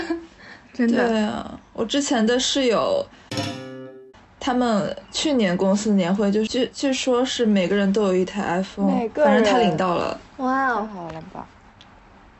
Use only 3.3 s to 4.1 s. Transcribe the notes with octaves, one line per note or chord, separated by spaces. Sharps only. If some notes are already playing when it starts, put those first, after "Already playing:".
C3
C#3
C3